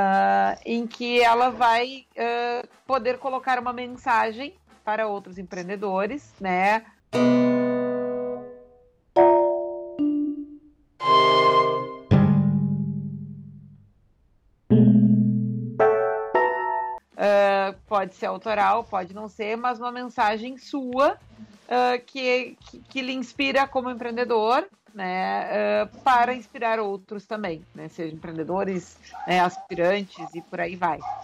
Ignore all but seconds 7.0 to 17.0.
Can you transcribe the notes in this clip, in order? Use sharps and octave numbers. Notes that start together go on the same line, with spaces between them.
C3 G#3 B3 D5
F4 D5 E5 F#5 A#5
D4
C3 D#3 C6
G#2 D3 G3 G#3
B2 G#3 A3
A4 C#5 E5 F#5 G5 A5
F#4 B4 E5 A5 A#5